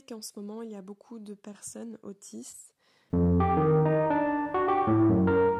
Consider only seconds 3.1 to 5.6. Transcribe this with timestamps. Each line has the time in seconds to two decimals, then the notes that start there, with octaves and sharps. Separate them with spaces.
3.13 F2
3.40 G4
3.57 D#3
3.85 D#4
4.10 D4
4.54 F#4
4.68 G4
4.87 A2
5.09 F#2
5.27 A#4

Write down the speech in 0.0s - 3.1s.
qu'en ce moment il y a beaucoup de personnes autistes